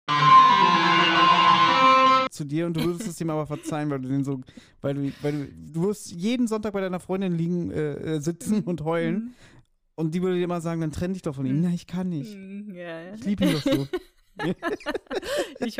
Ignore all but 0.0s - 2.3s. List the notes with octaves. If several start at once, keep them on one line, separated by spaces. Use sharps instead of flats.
D3
C4
C4
B3
G3
F3
E3
F3
E3
F3
E3
F3
E3
F3
E3
F3
E3
C4
C4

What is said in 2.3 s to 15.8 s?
zu dir und du würdest es ihm aber verzeihen, weil du den so, weil du, weil du, du wirst jeden Sonntag bei deiner Freundin liegen, äh, äh, sitzen und heulen und die würde dir immer sagen, dann trenn dich doch von ihm. Nein, ich kann nicht. Hm, Ja, ja. Ich liebe ihn doch so. Ich